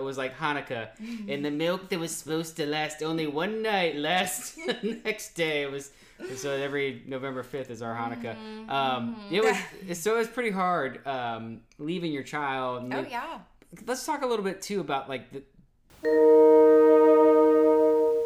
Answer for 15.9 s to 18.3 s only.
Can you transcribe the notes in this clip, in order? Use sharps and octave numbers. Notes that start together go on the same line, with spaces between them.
D#4 A#4